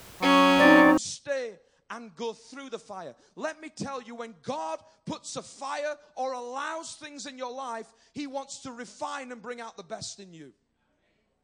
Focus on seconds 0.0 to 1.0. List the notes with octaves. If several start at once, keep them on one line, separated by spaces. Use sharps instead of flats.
F#3 C#4
C4 D#4 D5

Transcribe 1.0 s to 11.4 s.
stay and go through the fire? Let me tell you, when God puts a fire or allows things in your life, He wants to refine and bring out the best in you.